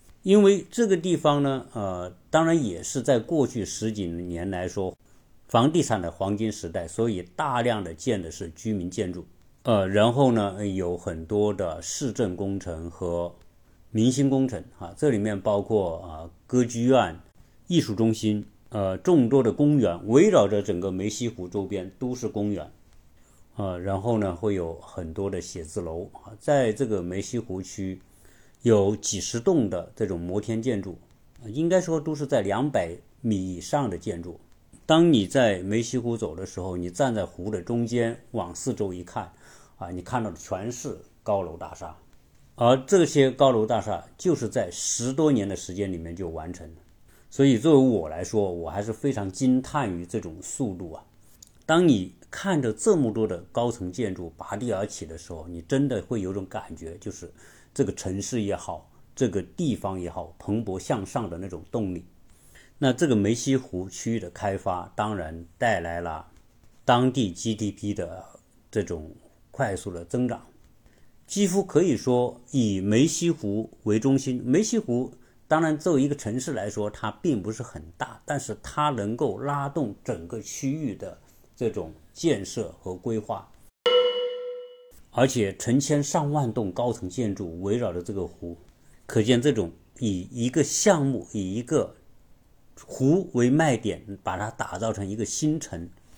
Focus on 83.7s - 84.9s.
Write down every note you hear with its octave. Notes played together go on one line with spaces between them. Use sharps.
B4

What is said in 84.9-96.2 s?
而且成千上万栋高层建筑围绕着这个湖，可见这种以一个项目以一个湖为卖点，把它打造成一个新城，